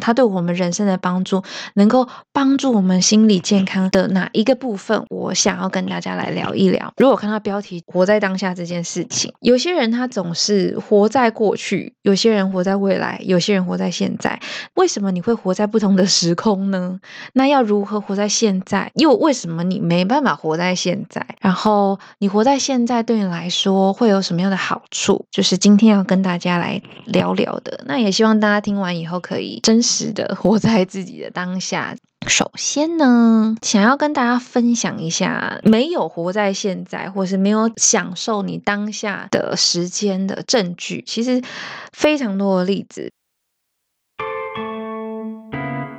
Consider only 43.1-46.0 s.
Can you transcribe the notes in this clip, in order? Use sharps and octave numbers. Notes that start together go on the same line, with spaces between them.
A4 C5 D6
A3 A5 C#6
C#3 A#3 B3 E4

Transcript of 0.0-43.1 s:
它对我们人生的帮助，能够帮助我们心理健康的哪一个部分？我想要跟大家来聊一聊。如果看到标题“活在当下”这件事情，有些人他总是活在过去，有些人活在未来，有些人活在现在。为什么你会活在不同的时空呢？那要如何活在现在？又为什么你没办法活在现在？然后你活在现在对你来说会有什么样的好处？就是今天要跟大家来聊聊的。那也希望大家听完以后。可以真实的活在自己的当下。首先呢，想要跟大家分享一下，没有活在现在，或是没有享受你当下的时间的证据，其实非常多的例子。